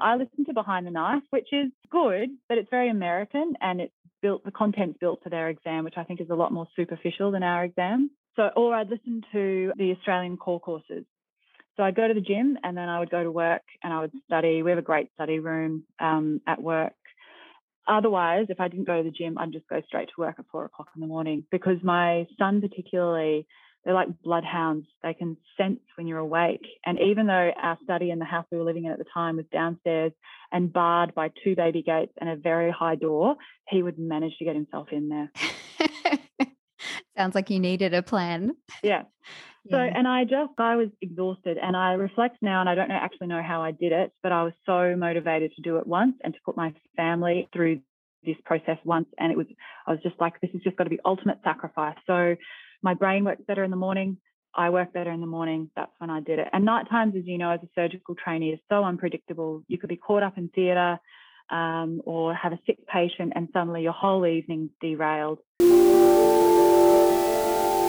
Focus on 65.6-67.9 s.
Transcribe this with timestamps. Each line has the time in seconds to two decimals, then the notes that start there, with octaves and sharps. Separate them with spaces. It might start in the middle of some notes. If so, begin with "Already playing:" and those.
Already playing: F3 A#3 F4
65.70 D4 G4
65.88 D4
65.93 G4
66.05 A#3
66.17 A4
66.23 F3
66.40 A3 A#4
66.57 F4 D5
66.75 F4 E5
66.92 A3 D5
67.09 A3 E5
67.27 A3
67.33 F5
67.44 F4
67.56 G5
67.62 F4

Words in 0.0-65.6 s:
I listened to Behind the Knife, which is good, but it's very American and it's built, the content's built for their exam, which I think is a lot more superficial than our exam. So, or I'd listen to the Australian core courses. So I'd go to the gym and then I would go to work and I would study. We have a great study room um, at work otherwise, if I didn't go to the gym, I'd just go straight to work at four o'clock in the morning because my son, particularly, they're like bloodhounds. They can sense when you're awake. And even though our study in the house we were living in at the time was downstairs and barred by two baby gates and a very high door, he would manage to get himself in there. Sounds like you needed a plan. Yeah. So, yeah. and I just, I was exhausted and I reflect now and I don't know, actually know how I did it, but I was so motivated to do it once and to put my family through this process once. And it was, I was just like, this has just got to be ultimate sacrifice. So my brain works better in the morning. I work better in the morning. That's when I did it. And night times, as you know, as a surgical trainee, is so unpredictable. You could be caught up in theatre um, or have a sick patient, and suddenly your whole evening's derailed.